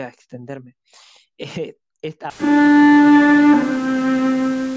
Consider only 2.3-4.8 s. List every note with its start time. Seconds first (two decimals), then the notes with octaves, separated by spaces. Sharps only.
2.42 D4
3.58 C4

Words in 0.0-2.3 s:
a extenderme. Esta,